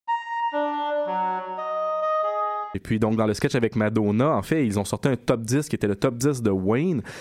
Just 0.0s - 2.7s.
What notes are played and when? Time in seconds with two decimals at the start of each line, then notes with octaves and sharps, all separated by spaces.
0.08 A#5
0.53 D4
1.06 F#3
1.58 D#5
2.02 D#5
2.24 G#4